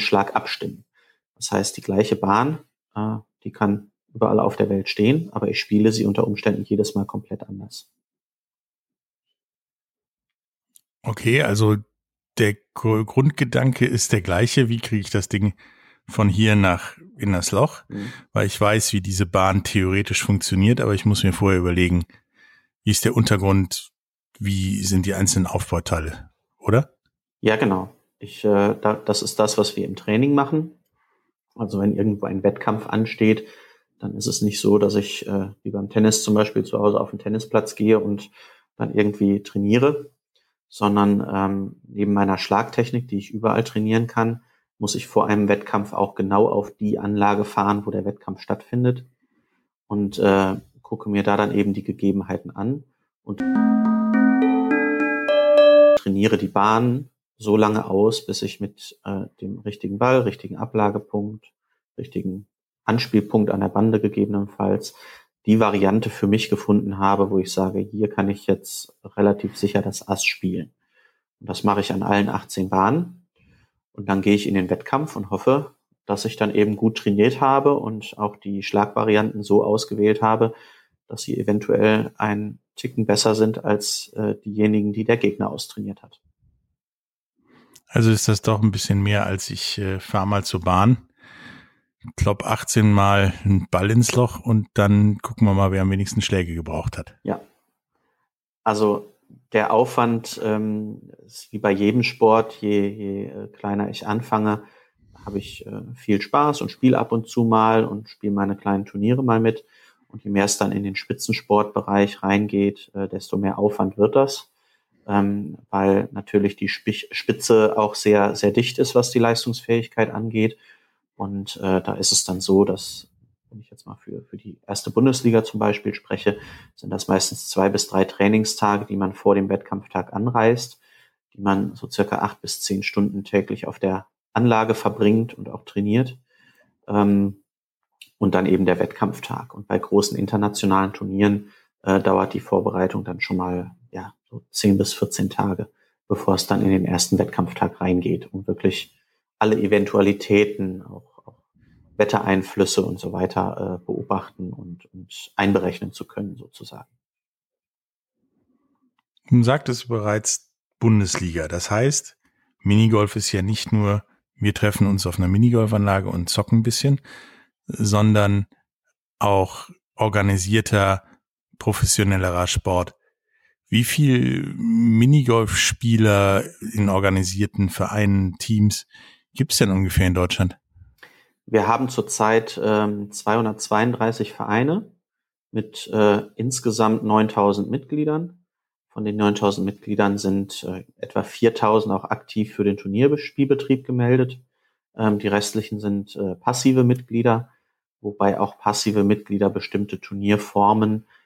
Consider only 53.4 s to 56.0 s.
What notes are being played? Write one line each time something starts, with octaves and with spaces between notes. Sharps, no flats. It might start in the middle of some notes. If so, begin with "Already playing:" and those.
Already playing: C4
A3
A3
C4
A4
D4
D4
D5
D5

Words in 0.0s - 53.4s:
Schlag abstimmen. Das heißt, die gleiche Bahn, äh, die kann überall auf der Welt stehen, aber ich spiele sie unter Umständen jedes Mal komplett anders. Okay, also der Grundgedanke ist der gleiche. Wie kriege ich das Ding von hier nach in das Loch? Mhm. Weil ich weiß, wie diese Bahn theoretisch funktioniert, aber ich muss mir vorher überlegen, wie ist der Untergrund, wie sind die einzelnen Aufbauteile, oder? Ja, genau. Ich, äh, da, das ist das, was wir im Training machen. Also wenn irgendwo ein Wettkampf ansteht, dann ist es nicht so, dass ich äh, wie beim Tennis zum Beispiel zu Hause auf den Tennisplatz gehe und dann irgendwie trainiere, sondern ähm, neben meiner Schlagtechnik, die ich überall trainieren kann, muss ich vor einem Wettkampf auch genau auf die Anlage fahren, wo der Wettkampf stattfindet und äh, gucke mir da dann eben die Gegebenheiten an und